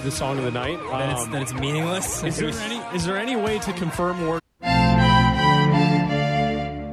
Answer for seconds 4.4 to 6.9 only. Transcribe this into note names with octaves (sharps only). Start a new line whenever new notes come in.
B1 A2 F3 C4 F5 A5
G5 B5
D2 D3 F3 G5 B5
F5 A5
D2 D3 A3 D5 F5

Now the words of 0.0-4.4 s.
the song of the night. That it's, Um, that it's meaningless. Is there any is there any way to confirm or